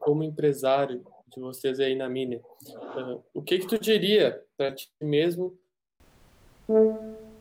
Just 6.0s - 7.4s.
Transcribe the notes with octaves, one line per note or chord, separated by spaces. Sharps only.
A3